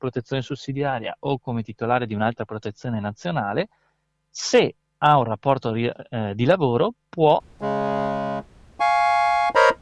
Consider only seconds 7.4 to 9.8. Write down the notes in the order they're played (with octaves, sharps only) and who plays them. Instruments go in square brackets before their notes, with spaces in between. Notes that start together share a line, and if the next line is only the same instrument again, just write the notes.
[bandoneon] C#3 G#3
F5 G#5 C#6
A#4 C5 C#5 D#5 A#5 B5